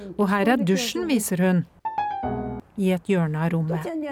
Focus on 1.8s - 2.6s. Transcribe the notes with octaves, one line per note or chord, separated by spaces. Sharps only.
A5
G#5
G5
C2 B2 G#3 F#5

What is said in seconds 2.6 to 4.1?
i et hjørne av rommet.